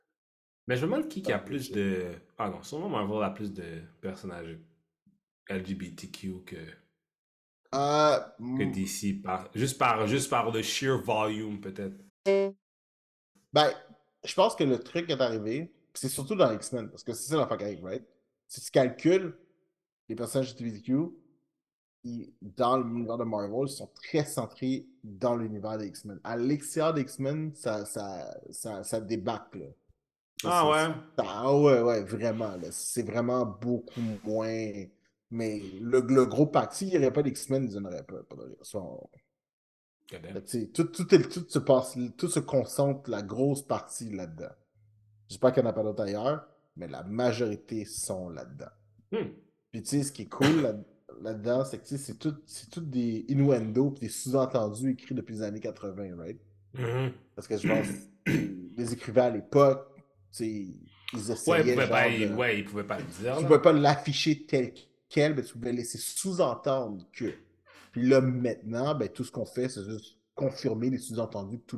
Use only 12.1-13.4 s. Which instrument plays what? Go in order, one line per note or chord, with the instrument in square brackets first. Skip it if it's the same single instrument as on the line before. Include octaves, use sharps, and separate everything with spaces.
[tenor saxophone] G3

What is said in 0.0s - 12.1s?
Mais je me demande qui, qui a plus de. Ah non, sûrement Marvel a plus de personnages LGBTQ que, Euh, que DC par juste par juste par le sheer volume peut-être.